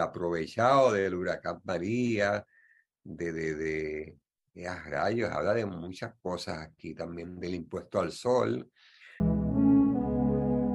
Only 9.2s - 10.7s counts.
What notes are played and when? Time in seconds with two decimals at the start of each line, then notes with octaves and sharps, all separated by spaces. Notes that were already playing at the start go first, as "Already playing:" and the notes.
Already playing: C#2 B2 E3 G#3
9.53 A3 C#4
9.98 C#2 C#3 G#3 B3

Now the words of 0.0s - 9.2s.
aprovechado del huracán María, de, de, de, de rayos, habla de muchas cosas aquí también, del impuesto al sol,